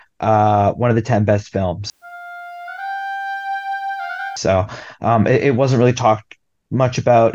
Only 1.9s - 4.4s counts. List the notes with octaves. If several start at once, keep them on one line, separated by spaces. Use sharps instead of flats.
F5
F#5
G5
F5
F#5
G5